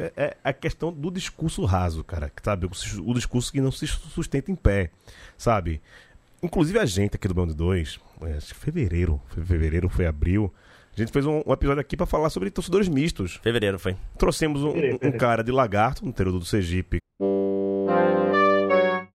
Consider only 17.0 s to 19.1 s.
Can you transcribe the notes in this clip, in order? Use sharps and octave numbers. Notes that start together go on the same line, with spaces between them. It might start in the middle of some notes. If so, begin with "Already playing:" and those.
G2
F3 C4
D5
F#3 C#5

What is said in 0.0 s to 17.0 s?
é, é, a questão do discurso raso, cara. Sabe? O, o, discurso que não se sustenta em pé, sabe? Inclusive a gente aqui do Bando 2, é, fevereiro, fevereiro foi abril, A gente fez um, um episódio aqui para falar sobre torcedores mistos. Fevereiro foi. Trouxemos um, um, um cara de Lagarto, no interior do Sergipe,